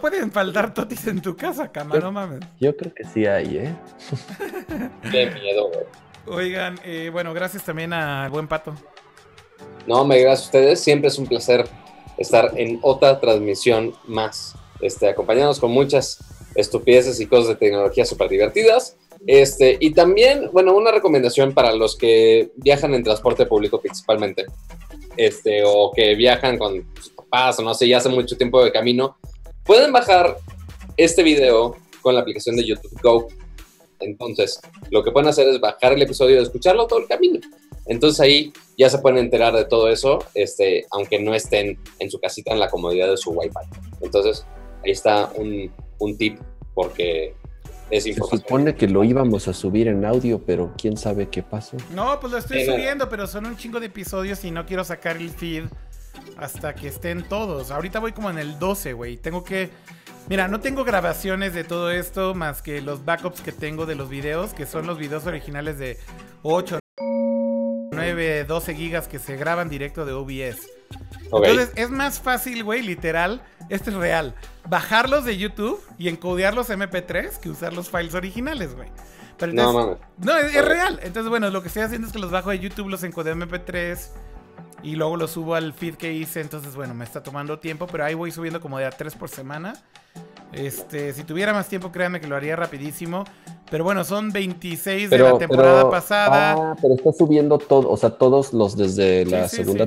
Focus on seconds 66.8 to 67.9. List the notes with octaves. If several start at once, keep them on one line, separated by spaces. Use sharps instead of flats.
A#3 C#5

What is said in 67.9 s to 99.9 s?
9, 12 gigas que se graban directo de OBS. Entonces es más fácil, güey, literal, este es real, bajarlos de YouTube y encodearlos MP3 que usar los files originales, güey. no, no, no, es, es, real. Entonces, bueno, lo que estoy haciendo es que los bajo de YouTube, los encodeo MP3 y luego lo subo al feed que hice. Entonces, bueno, me está tomando tiempo, pero ahí voy subiendo como de a tres por semana. Este, si tuviera más tiempo, créanme que lo haría rapidísimo. Pero bueno, son 26 de la temporada pasada. Ah, pero está subiendo todo, o sea, todos los desde la segunda